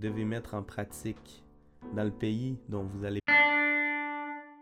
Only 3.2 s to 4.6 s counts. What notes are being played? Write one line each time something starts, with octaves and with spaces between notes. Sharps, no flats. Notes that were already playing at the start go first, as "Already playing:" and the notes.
D4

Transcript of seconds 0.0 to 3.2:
devez mettre en pratique dans le pays dont vous allez